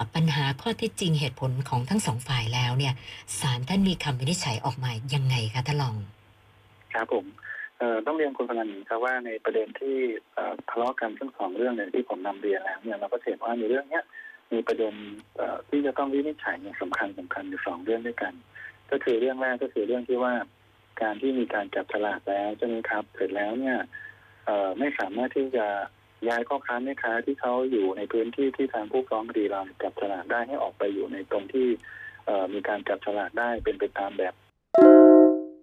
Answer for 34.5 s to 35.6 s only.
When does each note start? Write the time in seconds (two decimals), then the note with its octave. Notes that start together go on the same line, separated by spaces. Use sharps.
34.75 E5
34.78 F#4
34.81 D#4
34.85 C5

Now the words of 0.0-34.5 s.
ปัญหาข้อท็จจริงเหตุผลของทั้งสองฝ่ายแล้วเนี่ยศาลท่านมีคำวินิจฉัยออกมายังไงคะท่านรองครับผมต้องเรียนคุณพนันอย่างครับว่าในประเด็นที่ทะเลาะกันทั้งสองเรื่องเนี่ยที่ผมนำเรียนแล้วเนี่ยเราก็เห็นว่าในเรื่องเนี้ยมีประเด็นที่จะต้องวินิจฉัยเนี่ยสำคัญสำคัญอยู่สองเรื่องด้วยกันก็คือเรื่องแรกก็คือเรื่องที่ว่าการที่มีการจับฉลากแล้วใช่ไหมครับเสร็จแล้วเนี่ยไม่สามารถที่จะย้ายพ่อค้าแม่ค้าที่เขาอยู่ในพื้นที่ที่ทางผู้ฟ้องคดีเราจับฉลากได้ให้ออกไปอยู่ในตรงที่มีการจับฉลากได้เป็นไปตามแบบ